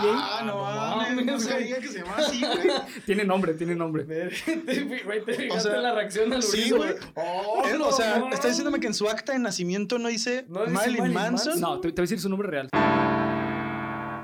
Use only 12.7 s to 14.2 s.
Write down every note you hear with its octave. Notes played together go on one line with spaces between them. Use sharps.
C#2 G2 A3 E4 A5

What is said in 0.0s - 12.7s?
Ah, no no mames, no sabía que se llamaba así, güey. tiene nombre, tiene nombre. Güey, te fijaste O sea, en la reacción al sí, güey. Oh, Eh, no o sea, está diciéndome que en su acta de nacimiento no dice ¿No dice Marilyn Marilyn Manson. Manson? No, te, te voy a decir su nombre real.